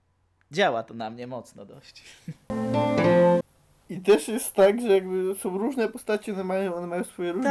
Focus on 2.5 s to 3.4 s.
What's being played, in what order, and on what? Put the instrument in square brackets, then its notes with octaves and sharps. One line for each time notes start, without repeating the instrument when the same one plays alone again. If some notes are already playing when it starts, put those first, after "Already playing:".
Already playing: [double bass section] A#2 A3 C4
[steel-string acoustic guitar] D4
E3
F3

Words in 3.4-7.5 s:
I też jest tak, że jakby są różne postacie, one mają, one mają swoje różne